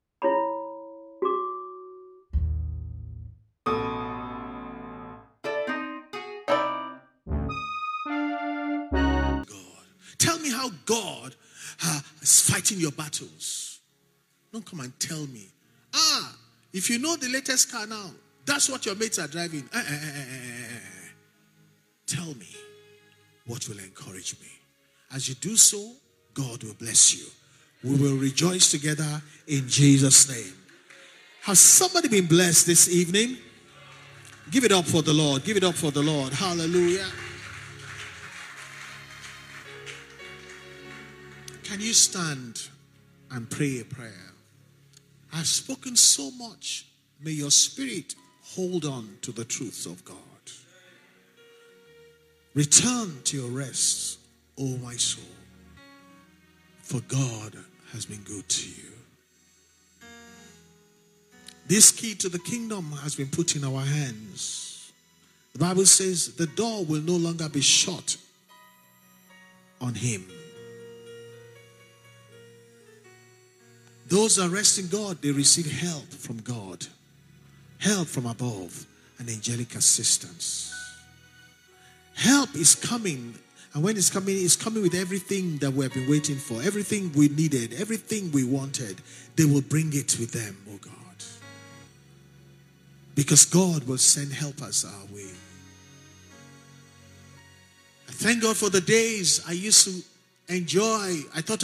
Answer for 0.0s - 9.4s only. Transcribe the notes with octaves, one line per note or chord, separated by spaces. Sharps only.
E4 C#5 B5
F#4 D6
A1 D#2
A1 B2 A4 D#6
E4 A4 D5
C4 D#4
F#4 G#4
C3 C4 D#4 E4 D5
A1 D2
D#6
D4 F5
C#2 C#4 D#4 F#4 A#5 F#6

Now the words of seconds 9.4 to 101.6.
God. Tell me how God uh, is fighting your battles. Don't come and tell me. Ah, if you know the latest car now, that's what your mates are driving. Eh, eh, tell me what will encourage me. As you do so, God will bless you. We will rejoice together in Jesus' name. Has somebody been blessed this evening? Give it up for the Lord. Give it up for the Lord. Hallelujah. Can you stand and pray a prayer? I've spoken so much. May your spirit hold on to the truths of God. Return to your rest O my soul, for God has been good to you. This key to the kingdom has been put in our hands. The Bible says the door will no longer be shut on him. Those that rest in God, they receive help from God, help from above, and angelic assistance. Help is coming and when it's coming, it's coming with everything that we have been waiting for, everything we needed, everything we wanted. They will bring it with them, oh God. Because God will send helpers our way. I thank God for the days I used to enjoy. I thought